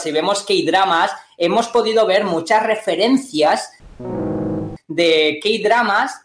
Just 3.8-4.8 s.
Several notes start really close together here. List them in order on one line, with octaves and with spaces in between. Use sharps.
B2 F#3 G#2 E3 D#3